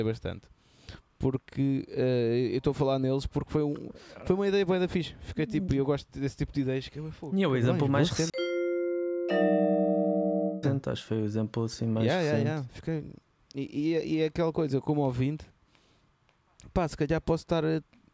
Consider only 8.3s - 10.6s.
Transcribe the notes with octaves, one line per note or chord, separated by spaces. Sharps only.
F4 C5
F#3 G3 D#4 A#4 D5 E5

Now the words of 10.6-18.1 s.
recente, acho que foi o exemplo assim mais Yeah, yeah, recente. yeah. Fiquei- E, e, e é aquela coisa, como ouvinte, pá, se calhar posso estar a,